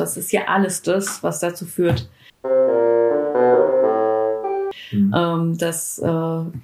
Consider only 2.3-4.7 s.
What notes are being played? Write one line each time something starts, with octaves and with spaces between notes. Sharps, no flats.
C3
A#2
D3
B2
D#2
C3
A2
G4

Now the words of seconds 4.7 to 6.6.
mhm. ähm, dass äh,